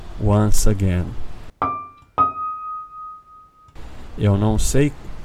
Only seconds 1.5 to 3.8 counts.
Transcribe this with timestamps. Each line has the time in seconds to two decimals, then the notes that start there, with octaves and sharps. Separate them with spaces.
1.62 D6
2.18 D#6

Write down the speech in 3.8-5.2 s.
Eu não sei